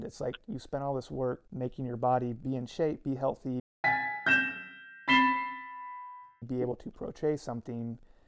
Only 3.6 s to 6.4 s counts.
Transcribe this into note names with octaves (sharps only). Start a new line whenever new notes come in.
G#5 A6 B6
G6 A#6 E7
B5 A6 B6 C7 E7 G7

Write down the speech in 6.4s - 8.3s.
be able to portray something.